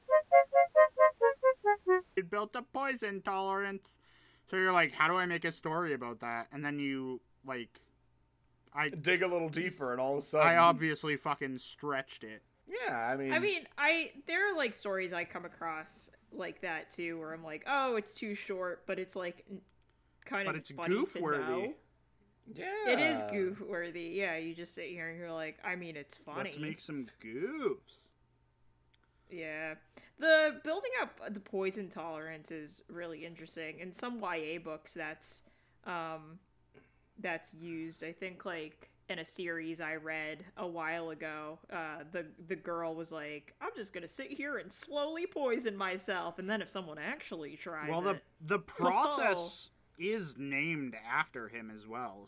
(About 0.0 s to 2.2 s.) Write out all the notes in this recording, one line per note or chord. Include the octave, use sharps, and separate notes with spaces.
C5 D#5
C#5 F5
C#5 F5
C5 D#5
C5 D#5
A#4 C#5
C5
G#4
F#4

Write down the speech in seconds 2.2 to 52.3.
had built a poison tolerance. So you're like, how do I make a story about that? And then you like, I Dig a little deeper, and all of a sudden, I obviously fucking stretched it. yeah. I mean, I mean, I there are like stories I come across like that too, where I'm like, oh, it's too short, but it's like kind of But of it's funny goof to worthy. know. yeah, It is goof worthy. Yeah, you just sit here and you're like, I mean, it's funny. Let's make some goofs. Yeah. The building up the poison tolerance is really interesting. In some YA books that's um that's used. I think like in a series I read a while ago, uh the the girl was like, I'm just gonna sit here and slowly poison myself and then if someone actually tries Well, the it the process is named after him as well.